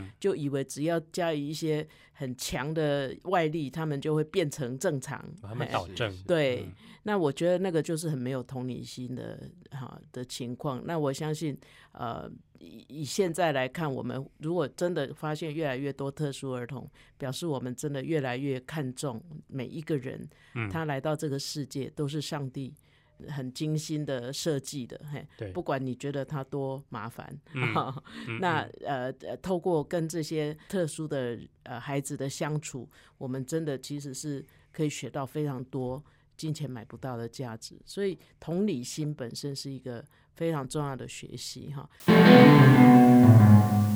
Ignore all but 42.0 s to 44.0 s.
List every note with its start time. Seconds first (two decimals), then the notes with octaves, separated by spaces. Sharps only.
42.08 F3 A3
42.25 G#3 B3
42.34 C3
42.42 D3
42.58 C3
42.74 B2
43.23 A2
43.40 G#2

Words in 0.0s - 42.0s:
就以为只要加以一些很强的外力，他们就会变成正常，把他们导正。对，那我觉得那个就是很没有同理心的哈的情况。那我相信，呃，以以现在来看，我们如果真的发现越来越多特殊儿童，表示我们真的越来越看重每一个人，他来到这个世界都是上帝。很精心的设计的，嘿，不管你觉得他多麻烦，那呃，透过跟这些特殊的呃孩子的相处，我们真的其实是可以学到非常多金钱买不到的价值。所以同理心本身是一个非常重要的学习哈。